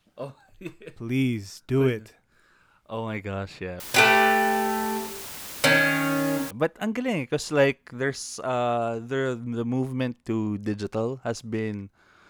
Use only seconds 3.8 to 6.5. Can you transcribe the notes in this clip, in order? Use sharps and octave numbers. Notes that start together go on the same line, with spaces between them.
A3 G4 B4
D#3 C#4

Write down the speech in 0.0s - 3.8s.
Oh, Please do it. Oh my gosh, yeah.